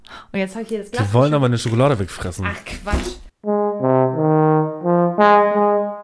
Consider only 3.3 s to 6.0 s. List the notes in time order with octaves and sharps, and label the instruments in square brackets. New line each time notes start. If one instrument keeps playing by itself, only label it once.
[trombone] G#3
C3
D#3
F3
G#3
G#3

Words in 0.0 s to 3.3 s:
Und jetzt habe ich hier das Glas. Die wollen aber eine Schokolade wegfressen. Ach Quatsch.